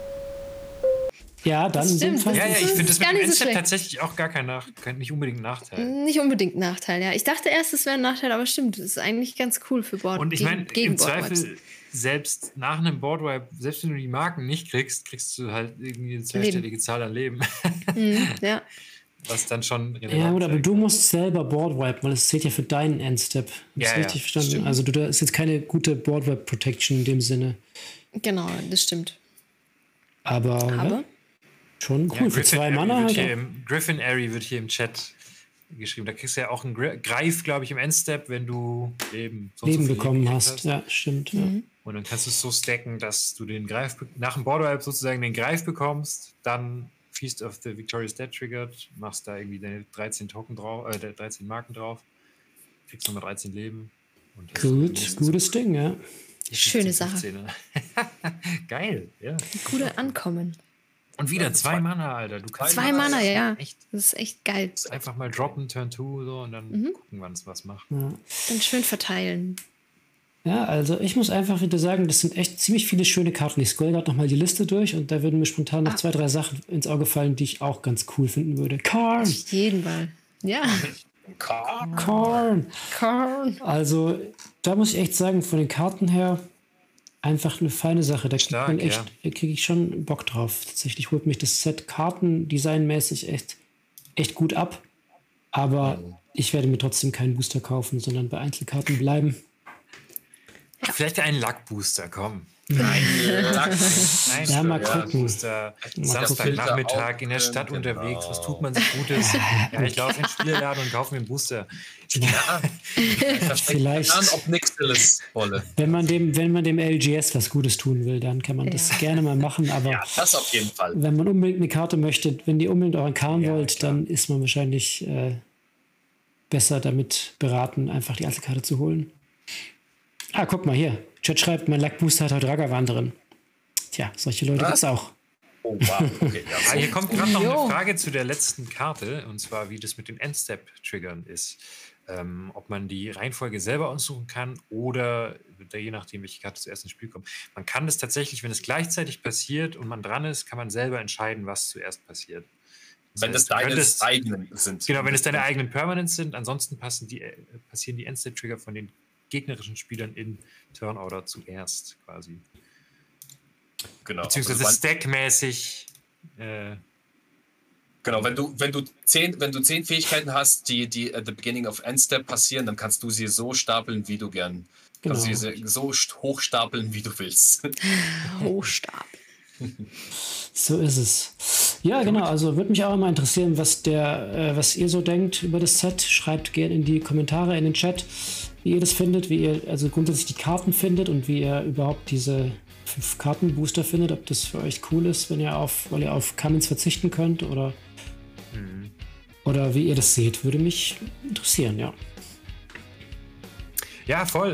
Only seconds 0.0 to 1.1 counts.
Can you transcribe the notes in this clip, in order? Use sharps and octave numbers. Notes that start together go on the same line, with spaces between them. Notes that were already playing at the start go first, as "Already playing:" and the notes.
Already playing: C#5
C5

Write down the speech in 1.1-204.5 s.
Ja, dann dem stimmt. Fall. Ja, ja, ich Das finde ist das mit dem so tatsächlich auch gar kein, Nach kein nicht unbedingt ein Nachteil. Nicht unbedingt ein Nachteil, ja. Ich dachte erst, es wäre ein Nachteil, aber stimmt, das ist eigentlich ganz cool für Board. Und ich meine, im Boardwipes. Zweifel, selbst nach einem Boardwipe, selbst wenn du die Marken nicht kriegst, kriegst du halt irgendwie eine zweistellige Zahl an Leben, Mhm, ja. was dann schon Ja, gut, aber du musst selber boardwipen, weil es zählt ja für deinen Endstep. Ja, das ja, richtig verstanden? stimmt. Also du, da ist jetzt keine gute Boardwipe Protection in dem Sinne. Genau, das stimmt. Aber, Aber ja, schon cool. Ja, für zwei Mana Airy halt. wird hier auch. im, Griffin Airy wird hier im Chat geschrieben. Da kriegst du ja auch einen Gre- Greif, glaube ich, im Endstep, wenn du Leben, so so Leben viel bekommen gekriegt hast. Ja, stimmt. Ja. Mhm. Und dann kannst du es so stacken, dass du den Greif, nach dem Borderwipe sozusagen den Greif bekommst, dann Feast of the Victorious Dead triggert, machst da irgendwie deine 13 Token drauf, äh, 13 Marken drauf, kriegst nochmal 13 Leben. Und hast Gut, gutes Ding, ja. 15, Schöne Sache. 15? Geil, ja. Gute Ankommen. Und wieder Ja, zwei zwei- Mana, Alter. Du kannst Zwei Mana, ja. Echt Das ist echt geil. einfach mal droppen, Turn 2 so und dann Mhm. gucken, wann es was macht. ja. Dann schön verteilen. Ja, also ich muss einfach wieder sagen, das sind echt ziemlich viele schöne Karten. Ich scroll gerade nochmal die Liste durch und da würden mir spontan noch Ah. zwei, drei Sachen ins Auge fallen, die ich auch ganz cool finden würde. Karn! Auf jeden Fall. Ja, Karl. Karn! Korn. Also, da muss ich echt sagen, von den Karten her einfach eine feine Sache. Da kriegt man echt, ja. kriege ich schon Bock drauf. Tatsächlich holt mich das Set kartendesignmäßig echt, echt gut ab. Aber ich werde mir trotzdem keinen Booster kaufen, sondern bei Einzelkarten bleiben. Vielleicht ein Luck-Booster, komm. Nein, Lack. Nein, Ja, mal gucken. Mal Samstagnachmittag in der Stadt genau. unterwegs. Was tut man sich Gutes? ja, ich laufe in den Spielladen und kaufe mir einen Booster. Ja. Vielleicht. An, ob nix ist, wolle. Wenn man dem, wenn man dem LGS was Gutes tun will, dann kann man das Ja. gerne mal machen. Aber Ja, das auf jeden Fall. wenn man unbedingt eine Karte möchte, wenn ihr unbedingt euren Karn Ja, wollt, klar. dann ist man wahrscheinlich äh, besser damit beraten, einfach die Einzelkarte zu holen. Ah, guck mal hier. Chat schreibt, mein Lackbooster hat heute Ragavan drin. Tja, solche Leute Was? gibt's auch. Oh, wow. Okay, ja, Ah, hier kommt gerade noch eine Frage zu der letzten Karte, und zwar, wie das mit den Endstep-Triggern ist. Ähm, ob man die Reihenfolge selber aussuchen kann oder je nachdem, welche Karte zuerst ins Spiel kommt. Man kann das tatsächlich, wenn es gleichzeitig passiert und man dran ist, kann man selber entscheiden, was zuerst passiert. wenn das heißt, du deine könntest- eigenen sind. Genau, wenn es deine eigenen Permanents sind, ansonsten passen die, äh, passieren die Endstep-Trigger von den gegnerischen Spielern in Turnorder zuerst quasi. Genau. Beziehungsweise Also, stackmäßig. Äh, Genau, wenn du, wenn du zehn, wenn du zehn Fähigkeiten hast, die, die at the beginning of Endstep passieren, dann kannst du sie so stapeln, wie du gern. Kannst Genau. du sie so st- hochstapeln, wie du willst. Hochstab. So ist es. Ja, genau. Also würde mich auch immer interessieren, was der, äh, was ihr so denkt über das Set. Schreibt gerne in die Kommentare, in den Chat, wie ihr das findet, wie ihr also grundsätzlich die Karten findet und wie ihr überhaupt diese fünf Karten Booster findet, ob das für euch cool ist, wenn ihr auf, weil ihr auf Cummins verzichten könnt oder mhm. oder wie ihr das seht, würde mich interessieren, ja. Ja, voll.